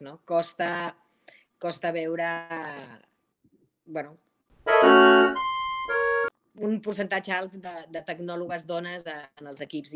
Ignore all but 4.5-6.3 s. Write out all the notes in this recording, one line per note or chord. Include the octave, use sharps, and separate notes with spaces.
A4 A#4 C#5 D#5 E5 B5
A3 C#4 F#4 F6 F#6
C6
A#4 C#5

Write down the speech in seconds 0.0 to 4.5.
No? Costa, costa veure bueno,